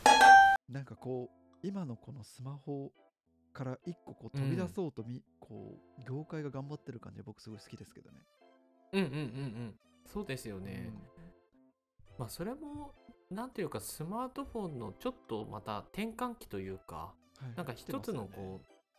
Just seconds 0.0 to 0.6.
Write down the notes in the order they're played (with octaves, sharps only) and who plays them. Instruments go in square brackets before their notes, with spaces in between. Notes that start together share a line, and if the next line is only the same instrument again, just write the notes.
[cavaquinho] G#5
G5